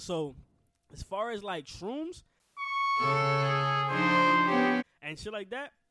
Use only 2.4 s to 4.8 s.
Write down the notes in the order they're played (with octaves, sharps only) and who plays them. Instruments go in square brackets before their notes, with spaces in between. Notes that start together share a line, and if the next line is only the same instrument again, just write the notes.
[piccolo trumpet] C#6
[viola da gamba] C#3 A4
[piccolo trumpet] G#4
[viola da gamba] F3 D4 D#4 [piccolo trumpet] C5
[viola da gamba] B3 C#4 [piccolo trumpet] G4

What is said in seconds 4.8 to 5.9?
and shit like that,